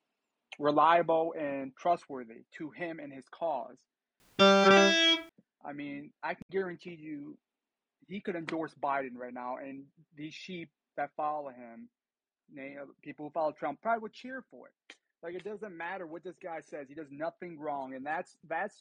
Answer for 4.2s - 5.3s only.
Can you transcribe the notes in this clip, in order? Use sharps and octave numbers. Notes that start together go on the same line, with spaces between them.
G3 G4
G3
G4
E4